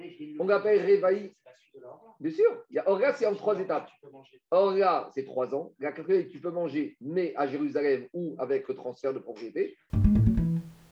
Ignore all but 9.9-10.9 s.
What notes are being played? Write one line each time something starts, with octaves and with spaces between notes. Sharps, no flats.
G2
G#3
A2
F#3
E3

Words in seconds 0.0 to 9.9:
On l'appelle Révaï. Bien sûr. Il y a c'est en trois étapes. Orga, c'est trois ans. La quatrième, tu peux manger, mais à Jérusalem ou avec le transfert de propriété.